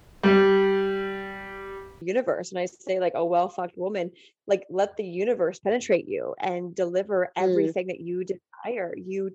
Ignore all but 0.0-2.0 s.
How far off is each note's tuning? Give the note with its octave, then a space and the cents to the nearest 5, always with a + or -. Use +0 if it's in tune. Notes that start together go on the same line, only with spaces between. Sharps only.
G3 -10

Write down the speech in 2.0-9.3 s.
universe and i say like a well fucked woman like let the universe penetrate you and deliver mm. everything mm. that you desire you